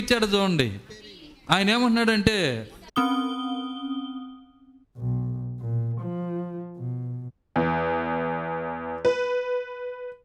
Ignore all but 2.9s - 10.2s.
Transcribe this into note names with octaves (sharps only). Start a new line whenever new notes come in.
C4 C#4 D#6 G7
B1
A#2
F3
B2
E2
B4